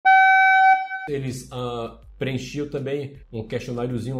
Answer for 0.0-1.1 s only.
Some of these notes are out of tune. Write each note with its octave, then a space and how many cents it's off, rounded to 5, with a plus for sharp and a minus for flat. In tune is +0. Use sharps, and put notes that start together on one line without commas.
G5 -45